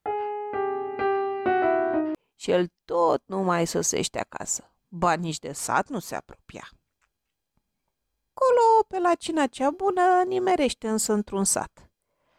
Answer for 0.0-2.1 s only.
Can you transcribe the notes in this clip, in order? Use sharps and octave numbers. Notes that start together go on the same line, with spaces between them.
G#4
G4
G4
F#4
E4
D#4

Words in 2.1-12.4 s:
și el tot nu mai sosește acasă, ba nici de sat nu se apropia. Colo, pe la cina cea bună, nimerește însă într-un sat.